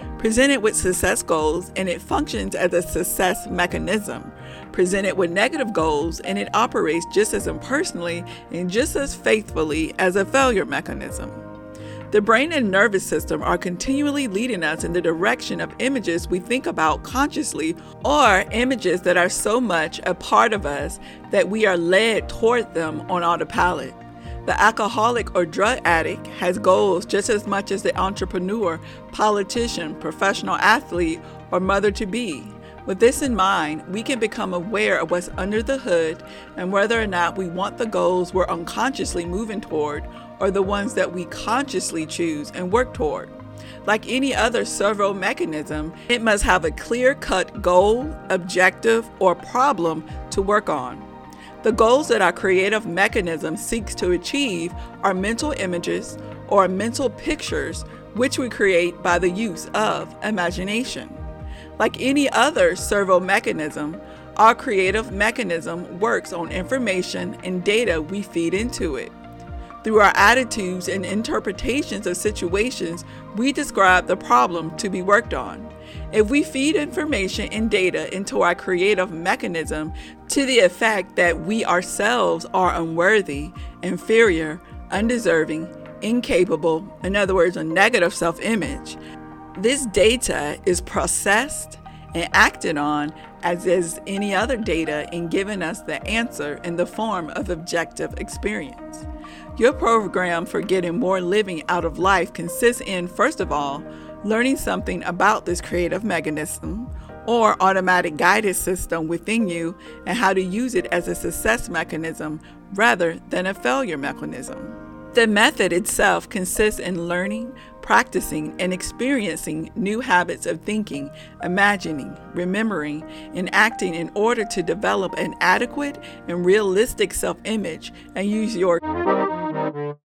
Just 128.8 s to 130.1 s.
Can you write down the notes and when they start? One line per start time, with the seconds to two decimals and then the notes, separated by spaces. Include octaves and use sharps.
128.82 F2 D#4
128.94 F4
129.05 D#3 G3 C4 D#4 G4
129.17 D#4 G4
129.27 F2 D#4
129.50 D#3 G3 C4 D#4
129.73 D3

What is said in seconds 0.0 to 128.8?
Presented with success goals, and it functions as a success mechanism presented with negative goals, and it operates just as impersonally and just as faithfully as a failure mechanism. The brain and nervous system are continually leading us in the direction of images we think about consciously or images that are so much a part of us that we are led toward them on autopilot. The alcoholic or drug addict has goals just as much as the entrepreneur, politician, professional athlete, or mother to be. With this in mind, we can become aware of what's under the hood and whether or not we want the goals we're unconsciously moving toward or the ones that we consciously choose and work toward. Like any other servo mechanism, it must have a clear cut goal, objective, or problem to work on. The goals that our creative mechanism seeks to achieve are mental images or mental pictures, which we create by the use of imagination. Like any other servo mechanism, our creative mechanism works on information and data we feed into it. Through our attitudes and interpretations of situations, we describe the problem to be worked on. If we feed information and data into our creative mechanism to the effect that we ourselves are unworthy, inferior, undeserving, incapable, in other words, a negative self image, this data is processed and acted on as is any other data in giving us the answer in the form of objective experience. Your program for getting more living out of life consists in, first of all, learning something about this creative mechanism or automatic guidance system within you and how to use it as a success mechanism rather than a failure mechanism. The method itself consists in learning, practicing, and experiencing new habits of thinking, imagining, remembering, and acting in order to develop an adequate and realistic self image and use your